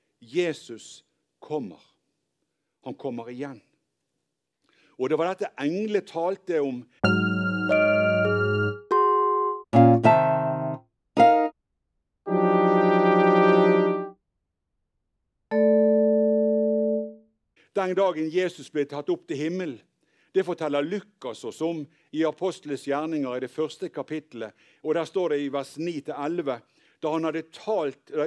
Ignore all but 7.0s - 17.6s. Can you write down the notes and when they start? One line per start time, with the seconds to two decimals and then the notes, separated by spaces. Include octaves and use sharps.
7.04 G#2 F#3 F6
7.69 C#5 D#5 D7
8.25 G#4
8.91 F#4 G#4 C6
9.73 A#2 C#4 F5
10.03 C3 D#3 E5 A5
11.17 D#4 A#4 F5
12.29 F3 F#3 D4 D#4 G4
15.51 A3 A4 D5